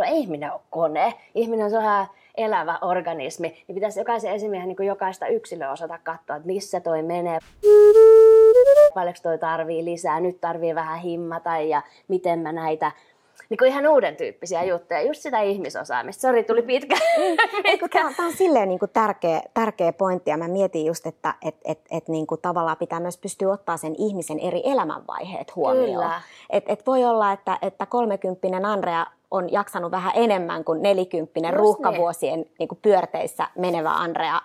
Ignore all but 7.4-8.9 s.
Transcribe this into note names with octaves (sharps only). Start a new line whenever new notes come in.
G#4
A4
B4
C#5
D5